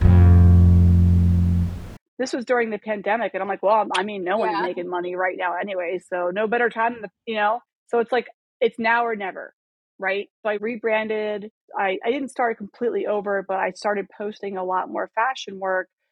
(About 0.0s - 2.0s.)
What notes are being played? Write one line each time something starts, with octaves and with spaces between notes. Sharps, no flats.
F2 A2